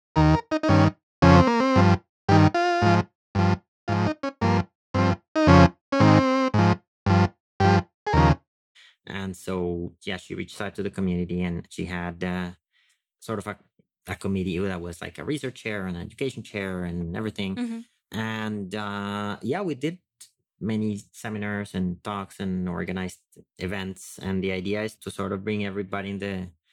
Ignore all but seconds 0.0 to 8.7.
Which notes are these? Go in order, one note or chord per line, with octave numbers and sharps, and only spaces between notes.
D#2 D#3 A#4
A#4
D#4
D#4
G2 D#3 C#4
F2 C#3 F3 C#4
C4
A#3
C4
G2 F3
G2 D#3 G4
F4
G#2 F3
G2 F3
G#2 F3 F4
D#4
C#4
G2 F3 A#3
G2 F3 C4
D#4
F2 C#3 F3 C#4
C#4
G#2 D#3 C4
G#2 F3
G2 F3
G2 F3 G4
G#4
D#2 C#3 F3 A#4